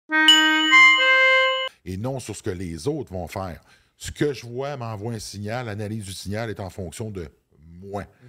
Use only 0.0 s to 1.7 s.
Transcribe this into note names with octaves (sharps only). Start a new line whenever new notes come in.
D#4
F#7
C6
C5